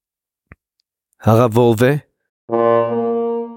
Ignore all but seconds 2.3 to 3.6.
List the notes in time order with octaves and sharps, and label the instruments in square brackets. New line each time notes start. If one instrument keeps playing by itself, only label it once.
[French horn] A#2
A#3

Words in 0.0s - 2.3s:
Harav Wolbe,